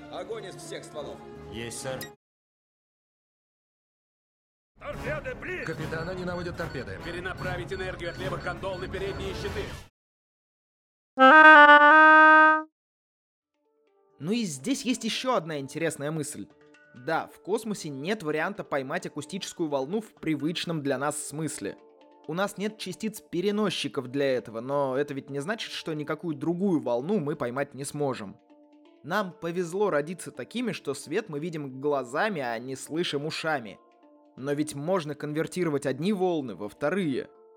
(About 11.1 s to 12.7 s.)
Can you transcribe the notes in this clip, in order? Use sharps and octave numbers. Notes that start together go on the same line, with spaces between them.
C4
D#4
D#4
D4
D4
D4
D#4